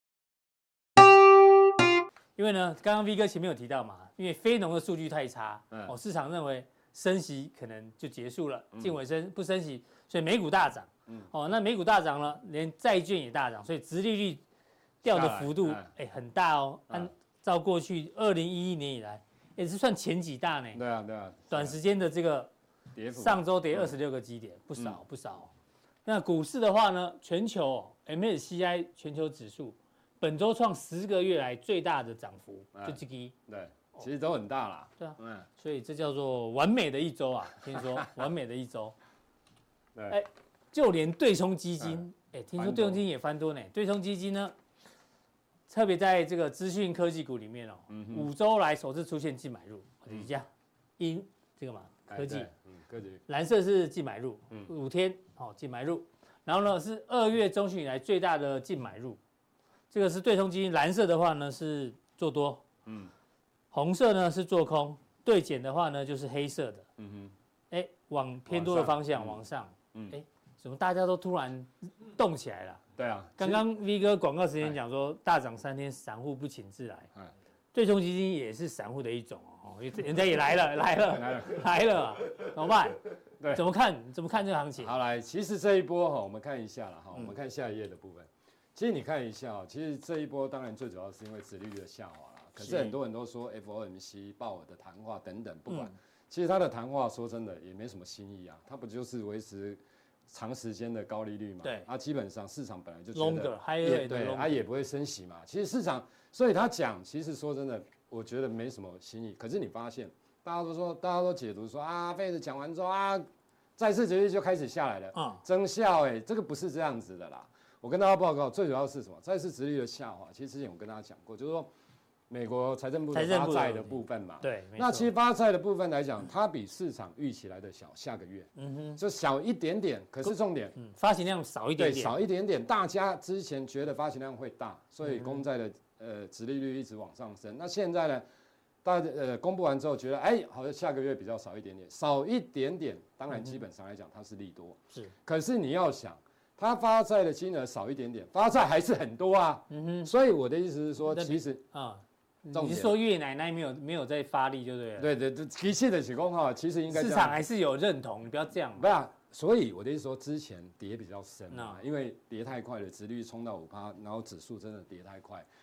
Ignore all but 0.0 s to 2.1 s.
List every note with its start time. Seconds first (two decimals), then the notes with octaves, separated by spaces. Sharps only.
0.97 G4
1.79 F4